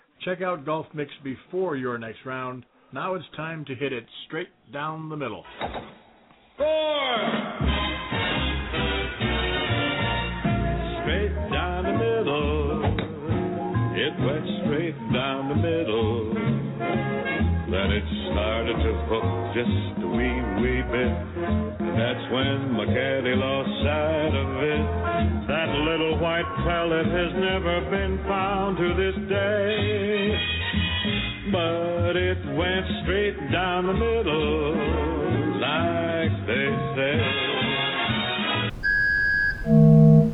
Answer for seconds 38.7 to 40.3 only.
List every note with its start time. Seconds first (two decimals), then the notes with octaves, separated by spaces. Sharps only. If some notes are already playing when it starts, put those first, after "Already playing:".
38.84 G6 G#6
39.66 D#3 A3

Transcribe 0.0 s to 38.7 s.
Check out GolfMix before your next round now it's time to hit it straight down the middle. Four. Straight down the middle. It went straight down the middle. Then it started to hook just a wee, wee bit. And that's when my caddy lost sight of it. That little white pellet has never been found to this day but it went straight down the middle, like they say.